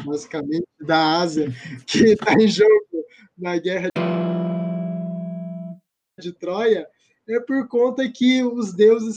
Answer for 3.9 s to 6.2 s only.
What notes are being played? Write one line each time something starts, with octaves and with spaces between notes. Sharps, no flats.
F3 G3 E4 F4 G4 B4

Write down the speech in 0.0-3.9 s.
basicamente, da Ásia, que está em jogo na guerra